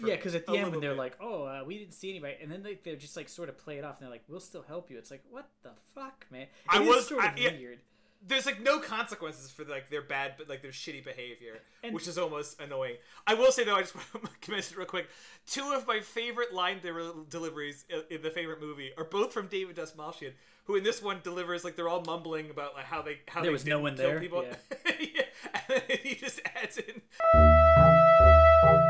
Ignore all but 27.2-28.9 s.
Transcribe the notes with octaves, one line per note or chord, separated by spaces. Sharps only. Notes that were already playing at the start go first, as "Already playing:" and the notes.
Already playing: E5
D#2
C#3 E3
D#2
C#3 E3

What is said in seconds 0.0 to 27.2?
Yeah, because at the A end when they're bit. like, "Oh, uh, we didn't see anybody," and then they, they're just like sort of play it off, and they're like, "We'll still help you." It's like, what the fuck, man? It I was- sort of I- weird. There's like no consequences for like their bad, but like their shitty behavior, And- which is almost annoying. I will say though, I just want to mention it real quick, two of my favorite line de- deliveries in in the favorite movie are both from David Dastmalchian, who in this one delivers like they're all mumbling about like how they how There they was no one there, People. yeah. Yeah, and then he just adds in